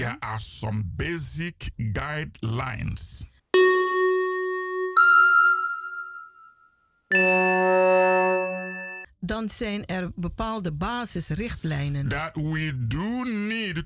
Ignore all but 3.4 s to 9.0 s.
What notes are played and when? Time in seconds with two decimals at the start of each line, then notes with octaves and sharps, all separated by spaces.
3.54 F#4
4.97 E6 F6
7.12 F#3 A6 E7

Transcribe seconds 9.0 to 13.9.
Dan zijn er bepaalde basisrichtlijnen. That we do need